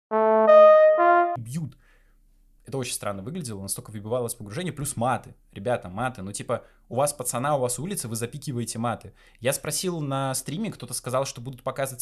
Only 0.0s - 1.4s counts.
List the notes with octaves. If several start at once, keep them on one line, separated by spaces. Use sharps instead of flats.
A3
D#5
F4